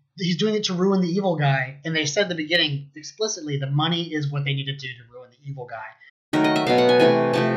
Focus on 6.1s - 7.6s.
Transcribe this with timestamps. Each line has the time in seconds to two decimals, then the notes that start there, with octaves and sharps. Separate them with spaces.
6.33 D#3 F#3 A3 A#4
6.44 D#5
6.56 E5
6.67 B2 F#3 B3 F5
6.78 F#5
6.89 G#5
6.99 C3 E3 A3 G#5
7.33 C3 F3 A3 A5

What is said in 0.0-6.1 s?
He's doing it to ruin the evil guy, and they said at the beginning explicitly the money is what they need to do to ruin the evil guy.